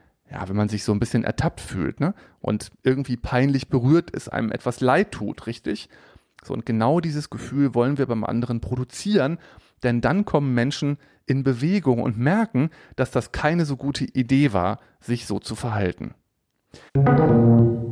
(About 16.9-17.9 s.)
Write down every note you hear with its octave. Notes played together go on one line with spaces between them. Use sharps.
C#3
B3
D#3
A#2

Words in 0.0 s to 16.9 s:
ja, wenn man sich so ein bisschen ertappt fühlt, ne? Und irgendwie peinlich berührt es einem etwas leid tut, richtig? So, und genau dieses Gefühl wollen wir beim anderen produzieren, denn dann kommen Menschen in Bewegung und merken, dass das keine so gute Idee war, sich so zu verhalten.